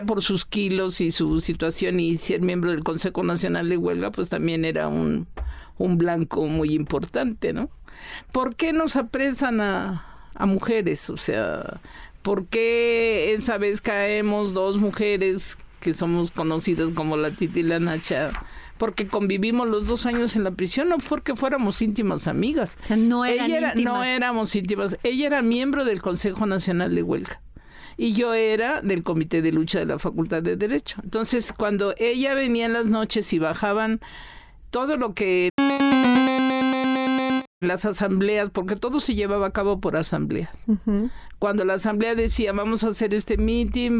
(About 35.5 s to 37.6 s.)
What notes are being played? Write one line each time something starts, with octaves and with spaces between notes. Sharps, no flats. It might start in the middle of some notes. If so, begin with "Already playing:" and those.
C#4
C#4
C4
B3
C4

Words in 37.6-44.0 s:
las asambleas, porque todo se llevaba a cabo por asambleas. Cuando la asamblea decía, vamos a hacer este meeting,